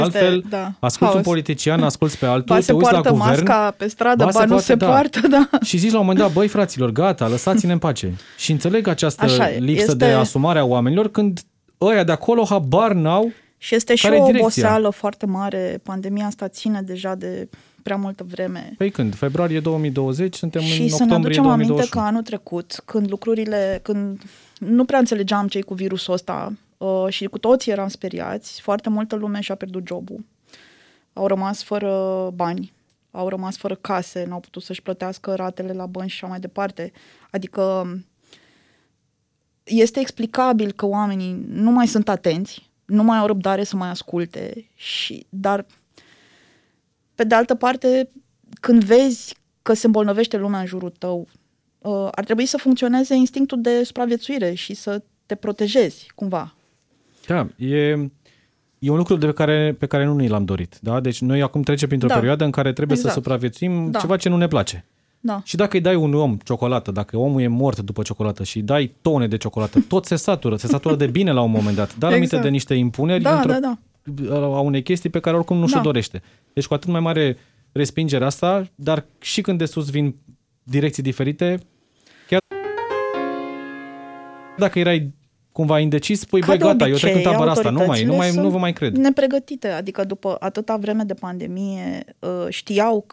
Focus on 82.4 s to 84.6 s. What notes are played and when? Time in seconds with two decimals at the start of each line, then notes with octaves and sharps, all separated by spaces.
82.51 G4
82.64 G#4
82.77 A#4
82.90 G#4 C5
83.14 C#4 F4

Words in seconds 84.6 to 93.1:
dacă erai cumva indecis, păi Ca băi, de gata, eu obicei, trec în tabăra asta, nu mai, nu mai, autoritățile nu vă sunt mai cred. Nepregătite, adică după atâta vreme de pandemie uh, știau,